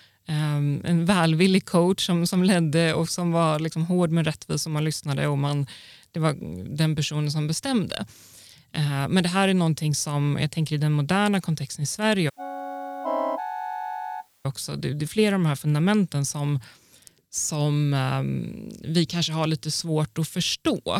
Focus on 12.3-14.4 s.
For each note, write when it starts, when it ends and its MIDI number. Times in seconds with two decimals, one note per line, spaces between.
12.39 13.05 61
12.39 13.05 78
13.05 13.35 60
13.05 13.35 61
13.05 13.35 63
13.05 13.35 76
13.05 13.35 83
13.05 13.35 84
13.38 14.20 78
13.38 14.20 80
13.38 14.20 81